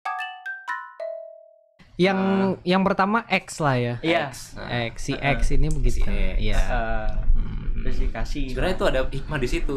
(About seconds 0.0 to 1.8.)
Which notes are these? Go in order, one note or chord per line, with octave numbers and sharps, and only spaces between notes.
F#5 G5 A5 D6 D#6 G#6
A6 E7 F#7
G6
B5 C6 E6 F#6 A6 A#6
D#5 E5